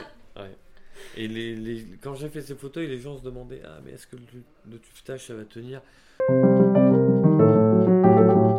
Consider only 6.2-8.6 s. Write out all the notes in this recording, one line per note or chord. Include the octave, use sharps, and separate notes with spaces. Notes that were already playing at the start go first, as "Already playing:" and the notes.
Already playing: C5
C3
G3
G3
C3 D5
C3 A#4
G3
D#3
A2 A4
A2
F#3
F#3
A2 G4
F#3 A4
G4
A2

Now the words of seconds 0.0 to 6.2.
ouais. Et les, les- quand j'ai fait ces fauteuils, les gens se demandaient Ah, mais est-ce que le, le tuftage ça va tenir?